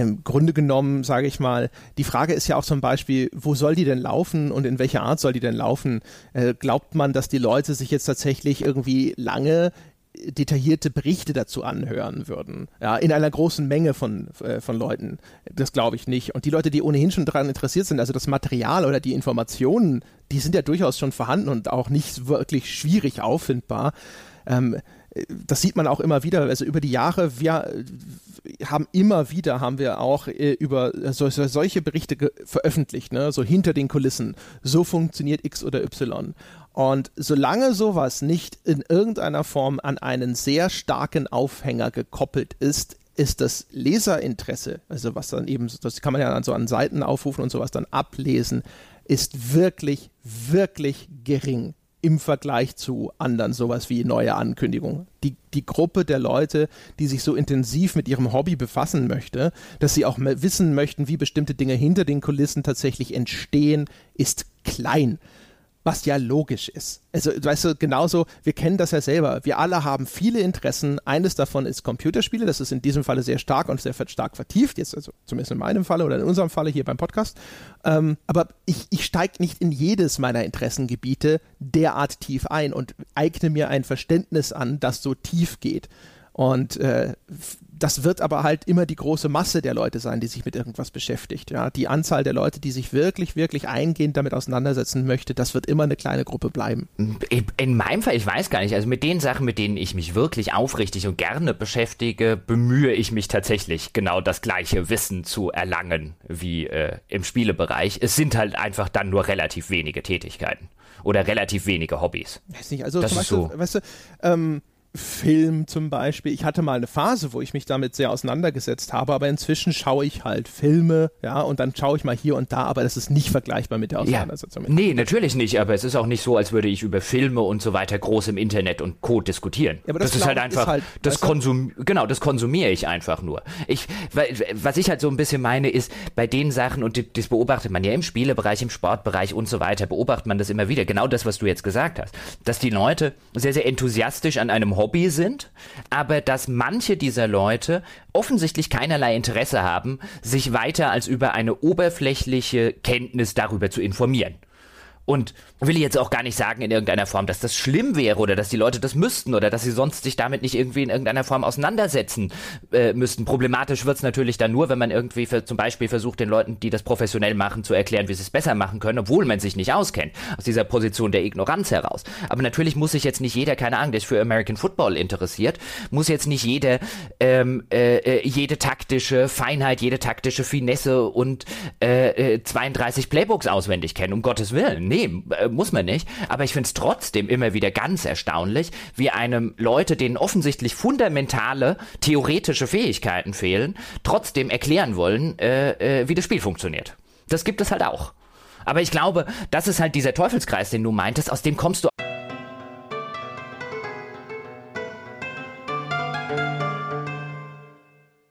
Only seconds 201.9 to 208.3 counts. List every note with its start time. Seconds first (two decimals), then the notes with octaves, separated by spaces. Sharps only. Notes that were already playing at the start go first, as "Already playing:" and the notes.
201.99 B2 E5
202.30 C4
202.60 B2
202.91 A3 D5
203.14 E5
203.22 B2
203.37 C5
203.52 C4
203.61 B4
203.72 A4
203.83 B2 G#4
204.14 C4
204.29 A4
204.45 B2
204.75 A3 B4
205.06 B2
205.22 C5
205.37 C4
205.67 D3 D5
205.91 F5
205.99 B3
206.14 G#5
206.29 D3
206.37 F5
206.60 G#3 D5
206.91 D3
207.07 C5